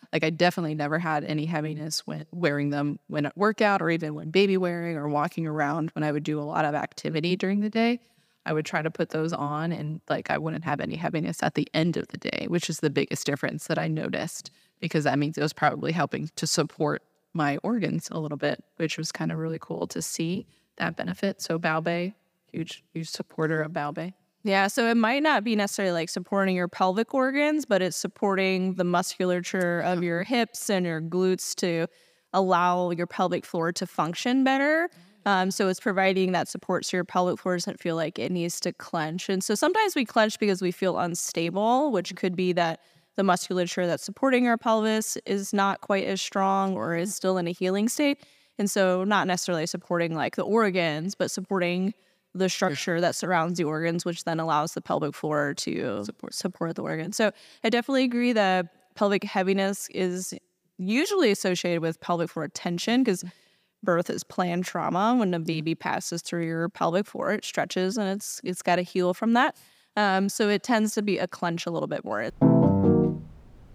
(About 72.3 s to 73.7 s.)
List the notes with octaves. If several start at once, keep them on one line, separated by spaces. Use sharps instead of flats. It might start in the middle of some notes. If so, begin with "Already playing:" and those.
C3 E3 A3
G2
D#3 F#3 A#3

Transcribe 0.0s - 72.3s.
Like I definitely never had any heaviness when wearing them when at workout or even when baby wearing or walking around when I would do a lot of activity during the day. I would try to put those on and like I wouldn't have any heaviness at the end of the day, which is the biggest difference that I noticed because that means it was probably helping to support my organs a little bit, which was kind of really cool to see that benefit. So Bowbe, huge, huge supporter of Bowbe. Yeah, so it might not be necessarily like supporting your pelvic organs, but it's supporting the musculature of your hips and your glutes to allow your pelvic floor to function better. Um, so it's providing that support so your pelvic floor doesn't feel like it needs to clench. And so sometimes we clench because we feel unstable, which could be that the musculature that's supporting our pelvis is not quite as strong or is still in a healing state. And so, not necessarily supporting like the organs, but supporting the structure that surrounds the organs, which then allows the pelvic floor to support, support the organs. So, I definitely agree that pelvic heaviness is usually associated with pelvic floor tension because mm-hmm. birth is planned trauma. When a baby passes through your pelvic floor, it stretches and it's it's got to heal from that. Um, so it tends to be a clench a little bit more.